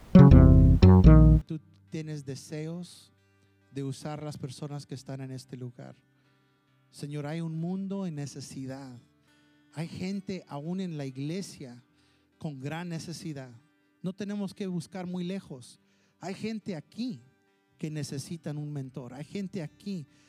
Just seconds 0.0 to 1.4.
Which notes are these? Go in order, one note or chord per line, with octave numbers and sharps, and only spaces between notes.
C#3 F#3
G1 E2 C3
F#2
A#1 D#3